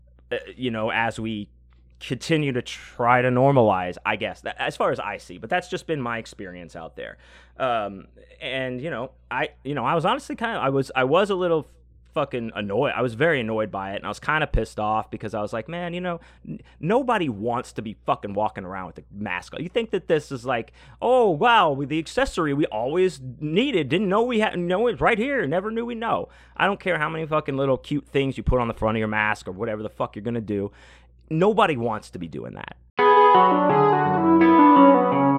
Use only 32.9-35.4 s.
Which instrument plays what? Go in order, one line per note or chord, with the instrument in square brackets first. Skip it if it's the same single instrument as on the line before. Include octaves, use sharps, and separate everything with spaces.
[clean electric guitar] B3 [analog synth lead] G#4
[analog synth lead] G#4
[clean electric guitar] F#3 [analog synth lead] F#4
[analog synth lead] D4
[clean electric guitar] D3 [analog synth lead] G#4
[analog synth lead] F#4
[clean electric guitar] F#2
[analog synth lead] E4
[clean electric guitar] B3 [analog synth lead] E4
[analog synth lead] D4
[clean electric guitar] F#3 [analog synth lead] C#4
[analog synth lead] B3
[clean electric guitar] C#3 [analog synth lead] C#4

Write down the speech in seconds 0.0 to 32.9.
uh, you know, as we continue to try to normalize. I guess that, as far as I see, but that's just been my experience out there. Um, and you know, I, you know, I was honestly kind of, I was, I was a little fucking annoyed. I was very annoyed by it, and I was kind of pissed off because I was like, man, you know, n- nobody wants to be fucking walking around with a mask. On. You think that this is like, oh wow, the accessory we always needed, didn't know we had, know it right here, never knew we know. I don't care how many fucking little cute things you put on the front of your mask or whatever the fuck you're gonna do. Nobody wants to be doing that.